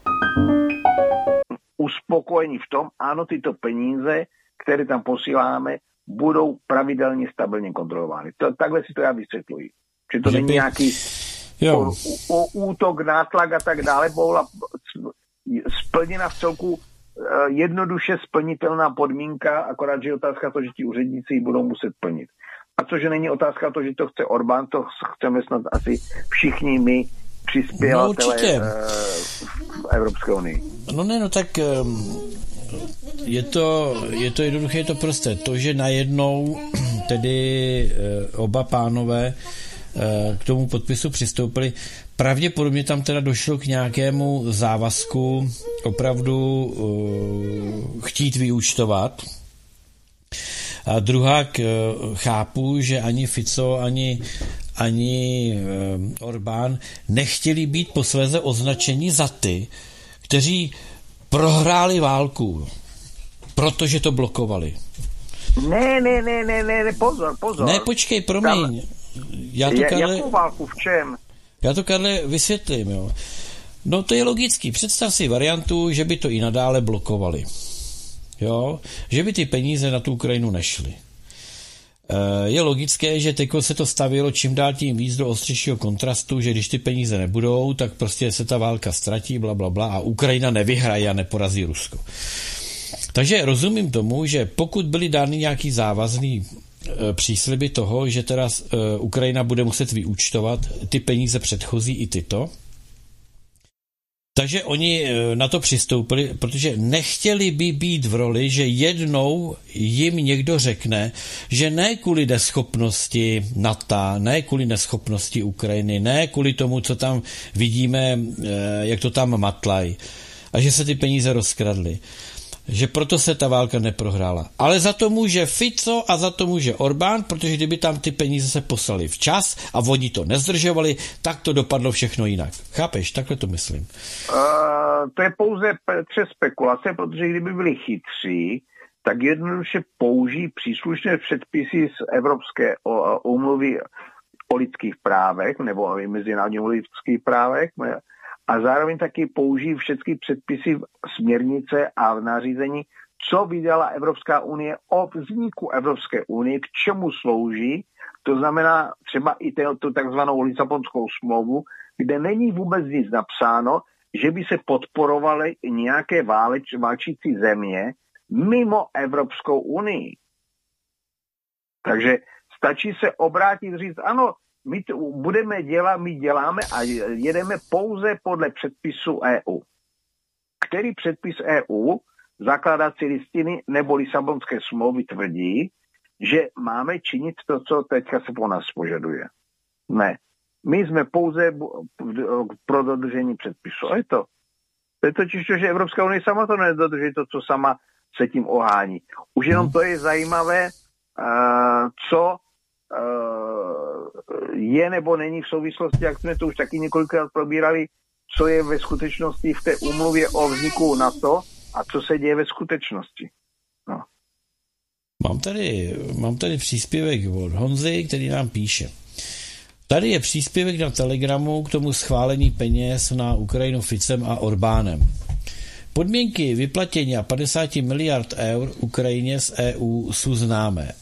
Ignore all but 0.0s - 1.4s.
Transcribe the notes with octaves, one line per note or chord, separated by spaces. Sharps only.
D#6
G6
G1
D4
D#7
F#5
C#5
G5
C#5